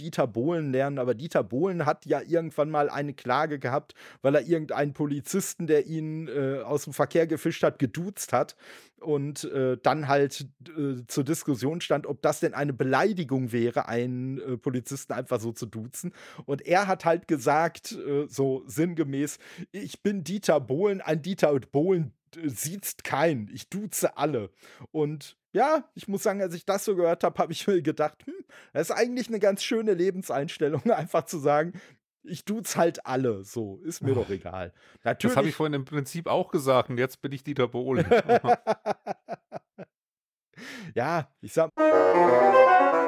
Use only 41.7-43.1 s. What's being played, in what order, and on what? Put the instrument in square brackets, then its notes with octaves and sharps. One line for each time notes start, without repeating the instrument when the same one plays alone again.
[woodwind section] D#4
F#2
F3
B2
G3
C5
F#4
C#4
E3